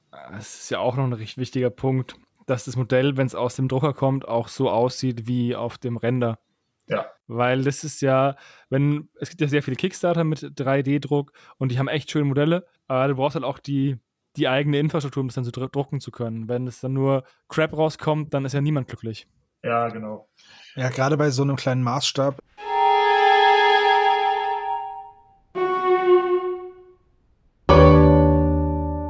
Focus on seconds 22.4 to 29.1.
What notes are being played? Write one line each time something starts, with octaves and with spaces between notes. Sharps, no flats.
G#4 A4 G5 A#5
F#4
D#2 D4 G4 B4 C#5 D6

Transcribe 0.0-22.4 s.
Das ist ja auch noch ein richtig wichtiger Punkt, dass das Modell, wenn es aus dem Drucker kommt, auch so aussieht wie auf dem Render. Ja. Weil das ist ja, wenn, es gibt ja sehr viele Kickstarter mit 3D-Druck und die haben echt schöne Modelle, aber du brauchst halt auch die, die eigene Infrastruktur, um das dann zu drucken zu können. Wenn es dann nur Crap rauskommt, dann ist ja niemand glücklich. Ja, genau. Ja, gerade bei so einem kleinen Maßstab.